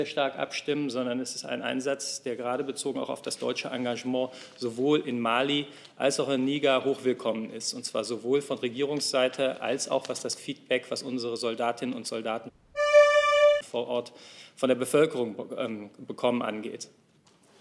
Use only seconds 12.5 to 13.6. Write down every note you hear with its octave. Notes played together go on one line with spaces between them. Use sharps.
D5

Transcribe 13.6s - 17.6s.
vor Ort von der Bevölkerung ähm, bekommen, angeht.